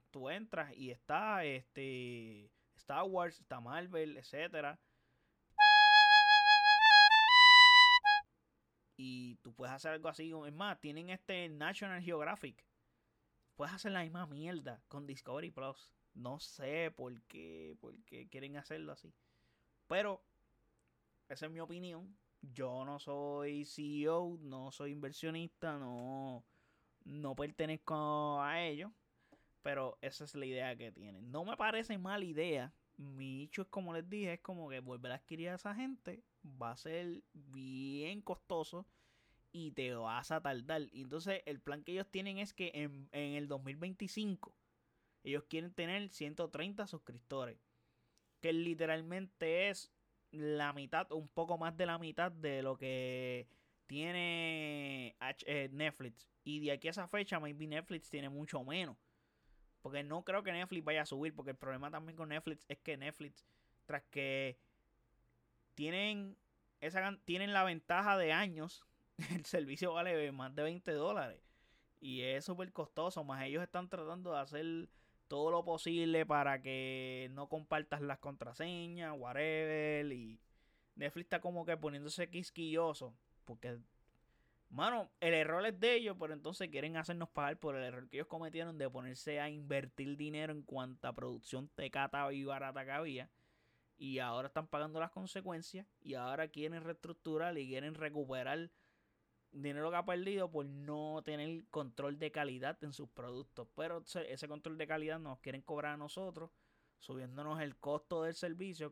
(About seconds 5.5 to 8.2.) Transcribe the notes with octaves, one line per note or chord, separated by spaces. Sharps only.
G#5
A5
G#5
A5
B5
G#5